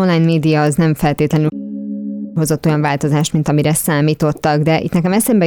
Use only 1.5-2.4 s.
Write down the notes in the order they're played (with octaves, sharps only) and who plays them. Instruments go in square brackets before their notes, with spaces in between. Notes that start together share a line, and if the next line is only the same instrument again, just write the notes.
[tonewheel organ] G#3 C#4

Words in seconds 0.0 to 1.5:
online média az nem feltétlenül